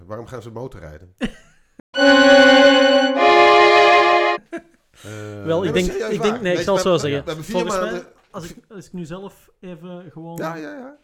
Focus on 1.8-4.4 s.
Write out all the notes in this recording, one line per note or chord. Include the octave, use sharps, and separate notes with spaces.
C4 C#4 F#6
F4 G#4 D5 D#5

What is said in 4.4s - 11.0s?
Eh, Wel, ik denk, ik denk, nee, ik zal het zo zeggen. We hebben vier Volgens mij, maanden... als ik, als ik nu zelf even gewoon Ja, ja, ja.